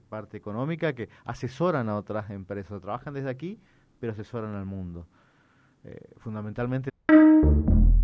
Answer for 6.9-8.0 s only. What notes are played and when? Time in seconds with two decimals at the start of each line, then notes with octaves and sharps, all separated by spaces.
7.09 D#4
7.43 D2
7.68 E1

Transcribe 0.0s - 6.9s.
parte económica, que asesoran a otras empresas, trabajan desde aquí, pero asesoran al mundo. Eh, fundamentalmente